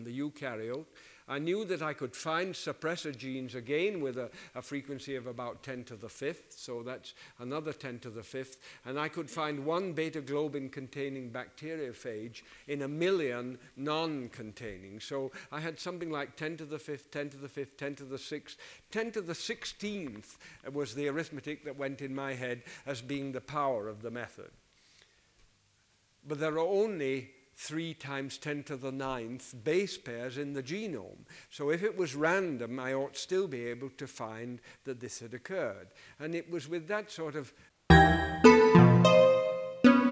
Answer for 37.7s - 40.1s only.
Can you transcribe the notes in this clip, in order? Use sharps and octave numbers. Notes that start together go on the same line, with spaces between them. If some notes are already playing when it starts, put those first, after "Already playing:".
D#2 E3 G5 G#6 A#6
B3 A4 B5
B2 F3
C5 D#5
B3 C#4